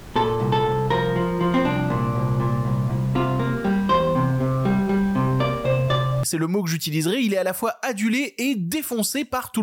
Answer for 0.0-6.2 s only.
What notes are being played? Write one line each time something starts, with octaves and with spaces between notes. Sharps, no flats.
A#2 A4
C2
A4
C2
F3 A#4
F3
F3
C4
C2 D4
A#2
C2
A#2
C2
C2
C3 F4
A#3
G3
E2 C5
C3
C3
G3
G3
C3
A#3 D5
C3 C5
C3 D5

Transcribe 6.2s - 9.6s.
C'est le mot que j'utiliserai, il est à la fois adulé et défoncé par tout